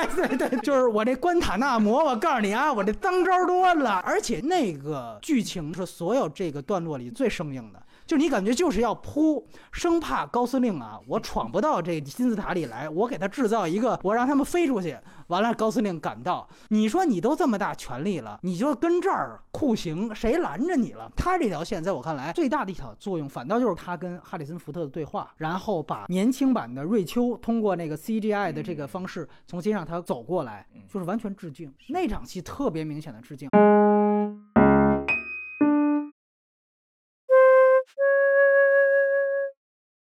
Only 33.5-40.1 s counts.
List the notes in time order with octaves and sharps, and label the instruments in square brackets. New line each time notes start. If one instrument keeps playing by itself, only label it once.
[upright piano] G#3
C#2
D#7
D4
[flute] C5
C#5